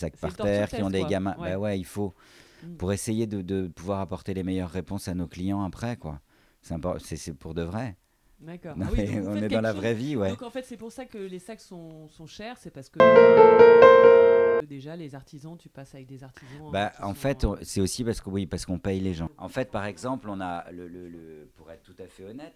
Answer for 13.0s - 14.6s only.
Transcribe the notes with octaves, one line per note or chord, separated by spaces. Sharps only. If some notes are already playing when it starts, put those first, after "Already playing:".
Already playing: A#2 F3 A3 C5 E5
A#4
A4
A#4
C5
A#4